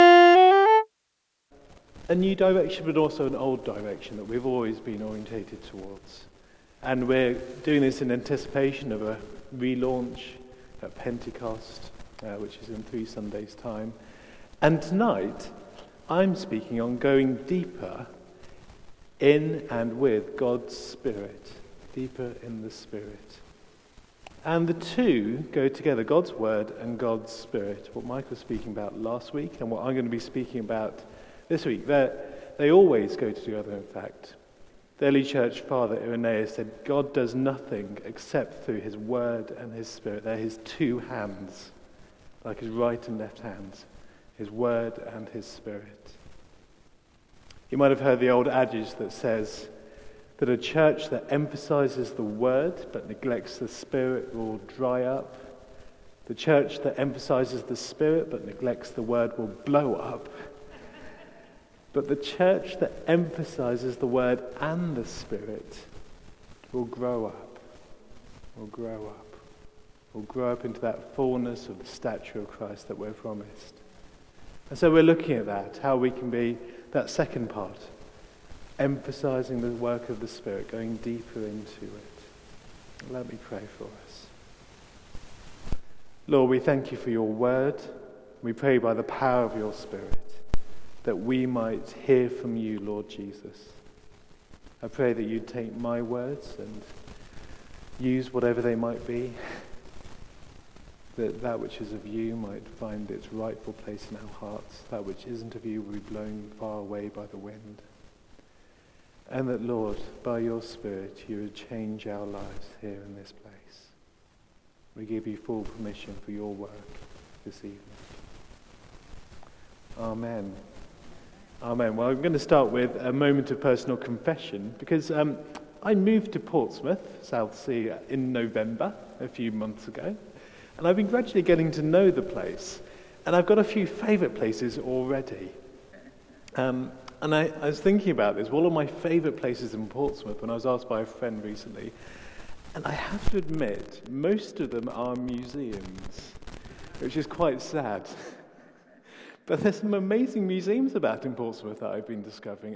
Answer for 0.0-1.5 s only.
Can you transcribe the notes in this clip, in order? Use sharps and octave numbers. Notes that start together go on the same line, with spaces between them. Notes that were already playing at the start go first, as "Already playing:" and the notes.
Already playing: F4
F#4
G4
A4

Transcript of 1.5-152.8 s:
a new direction, but also an old direction that we've always been orientated towards. And we're doing this in anticipation of a relaunch at Pentecost, uh, which is in three Sundays' time. And tonight, I'm speaking on going deeper in and with God's Spirit, deeper in the Spirit. And the two go together God's Word and God's Spirit. What Mike was speaking about last week and what I'm going to be speaking about this week. They're, they always go together, in fact. The early church father Irenaeus said, God does nothing except through his word and his spirit. They're his two hands, like his right and left hands, his word and his spirit. You might have heard the old adage that says that a church that emphasizes the word but neglects the spirit will dry up. The church that emphasizes the spirit but neglects the word will blow up. But the church that emphasizes the word and the spirit will grow up, will grow up, will grow up into that fullness of the stature of Christ that we're promised. And so we're looking at that, how we can be that second part, emphasizing the work of the Spirit, going deeper into it. Let me pray for us. Lord, we thank you for your word. We pray by the power of your Spirit that we might hear from you, Lord Jesus. I pray that you take my words and use whatever they might be, that that which is of you might find its rightful place in our hearts, that which isn't of you will be blown far away by the wind. And that, Lord, by your Spirit, you would change our lives here in this place. We give you full permission for your work this evening. Amen. Amen. Well, I'm going to start with a moment of personal confession because um, I moved to Portsmouth, Southsea, in November, a few months ago, and I've been gradually getting to know the place. And I've got a few favourite places already. Um, and I, I was thinking about this. One of my favourite places in Portsmouth when I was asked by a friend recently. And I have to admit, most of them are museums, which is quite sad. but there's some amazing museums about in Portsmouth that I've been discovering.